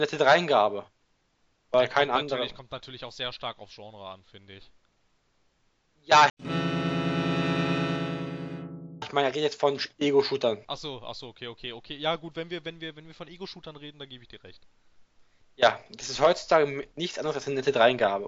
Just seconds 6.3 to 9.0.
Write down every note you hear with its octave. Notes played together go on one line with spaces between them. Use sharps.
F2 C#3 E3